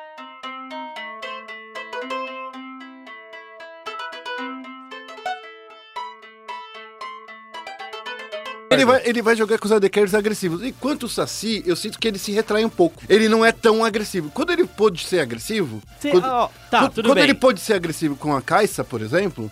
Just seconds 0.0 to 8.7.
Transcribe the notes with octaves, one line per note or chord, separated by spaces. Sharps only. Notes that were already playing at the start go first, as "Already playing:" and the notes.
Already playing: D#4
C4
C4
D#4
A3
A3 C5
A3
E4 C5
B4
C4
C5
C4
C4
E4
A3
E4
E4
E4 A4
B4
E4 B4
B4
C4
C4
A4 C5
E5
A4
F#5
E4
A4
A3 B5
A3
A4 B5
A3
A3 C6
A3
E4 B5
G5
A3 G5
A4
A4 B4
C5
A3 D#5
C5